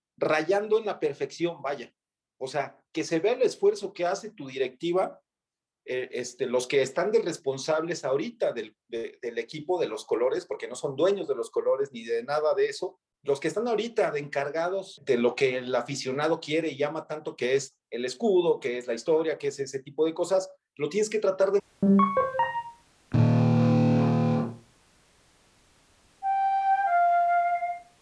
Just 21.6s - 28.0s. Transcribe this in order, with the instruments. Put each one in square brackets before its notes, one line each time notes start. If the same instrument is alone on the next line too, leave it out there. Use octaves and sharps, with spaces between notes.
[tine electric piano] G3
C#6
C5
A#5
[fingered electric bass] A#2 D#3
[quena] G5
F5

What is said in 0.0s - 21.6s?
rayando en la perfección, vaya. O sea, que se vea el esfuerzo que hace tu directiva, eh, este, los que están de responsables ahorita del, del equipo de los colores, porque no son dueños de los colores ni de nada de eso, los que están ahorita de encargados de lo que el aficionado quiere y llama tanto, que es el escudo, que es la historia, que es ese tipo de cosas, lo tienes que tratar de